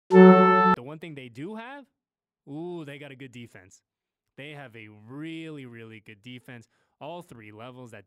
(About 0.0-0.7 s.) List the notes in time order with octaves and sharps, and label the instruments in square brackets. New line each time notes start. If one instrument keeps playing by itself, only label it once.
[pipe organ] F#3 A4